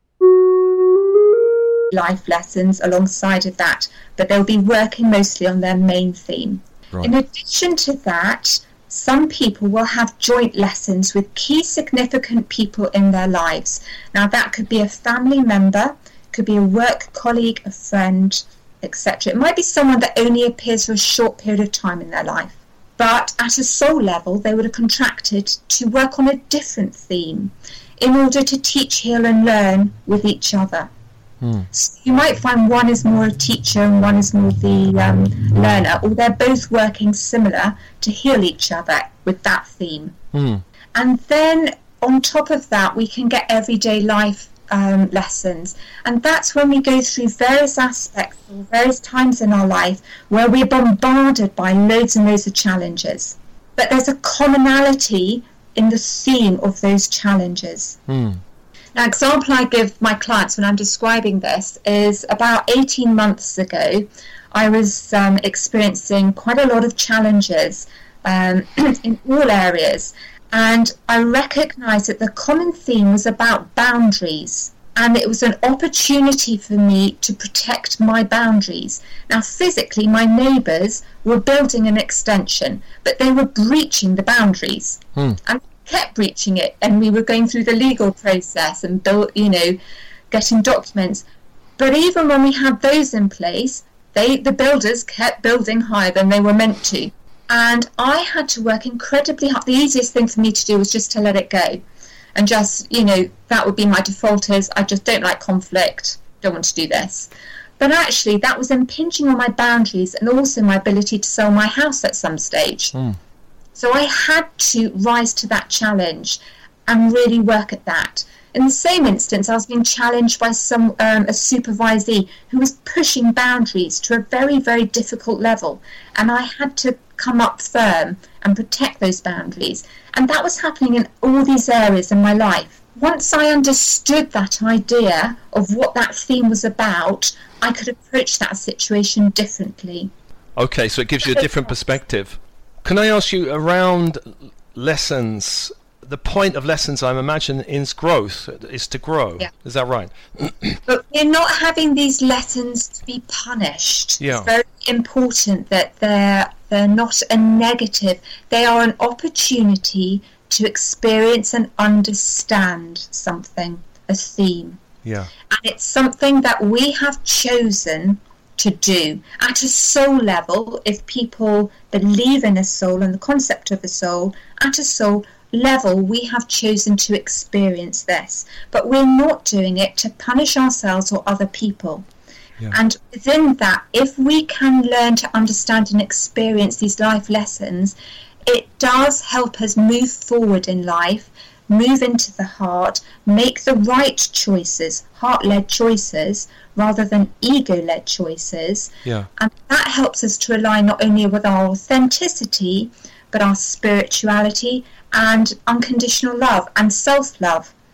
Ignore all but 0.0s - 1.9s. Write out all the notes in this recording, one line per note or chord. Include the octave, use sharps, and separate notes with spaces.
F#4
F#4
G4
G#4
A#4